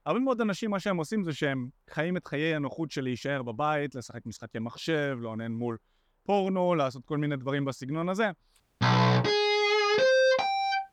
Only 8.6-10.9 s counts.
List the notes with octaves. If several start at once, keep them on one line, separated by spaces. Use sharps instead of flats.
B1
G#4
C5
G5